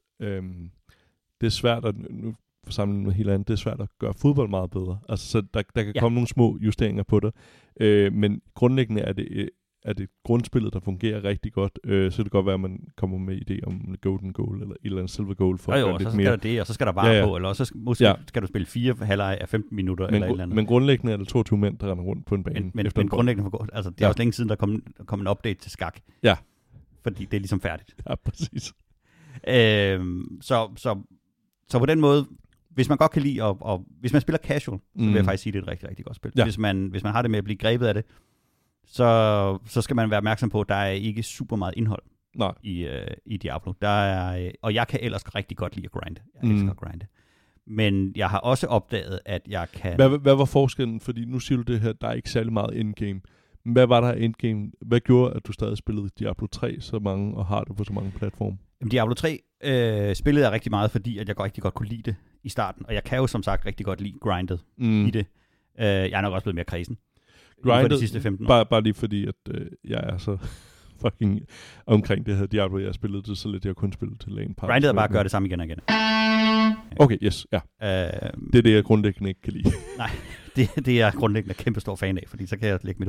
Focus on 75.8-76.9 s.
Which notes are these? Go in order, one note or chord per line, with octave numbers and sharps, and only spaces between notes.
A3 A5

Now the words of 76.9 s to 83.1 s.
Ikke? Okay, yes, ja. Øh, Det er det, jeg grundlæggende ikke kan lide. det, det er jeg grundlæggende kæmpe stor fan af, fordi så kan jeg lægge mit